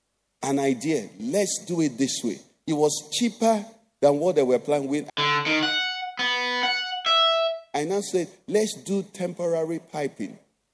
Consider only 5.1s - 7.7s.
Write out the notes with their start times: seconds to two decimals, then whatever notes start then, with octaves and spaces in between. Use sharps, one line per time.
5.18 D3
5.46 D#3
5.63 F#5
6.19 B3
6.63 F#5
7.06 E5